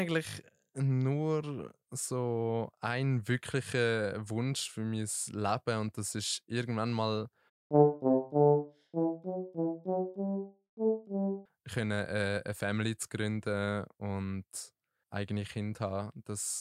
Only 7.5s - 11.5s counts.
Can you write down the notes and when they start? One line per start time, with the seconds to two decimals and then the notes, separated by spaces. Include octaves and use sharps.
7.72 D3
8.03 C3
8.33 D3
8.95 E3
9.25 F#3
9.56 E3
9.87 F#3
10.17 G3
10.79 A3
11.10 G3